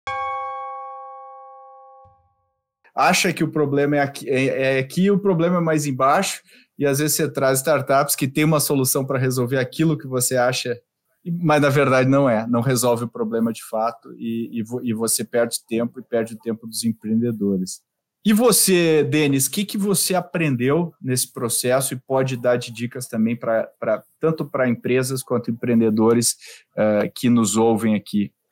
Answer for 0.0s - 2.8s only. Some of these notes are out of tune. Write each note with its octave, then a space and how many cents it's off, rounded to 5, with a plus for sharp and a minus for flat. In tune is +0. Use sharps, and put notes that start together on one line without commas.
C5 +0 G5 +40 C#6 +0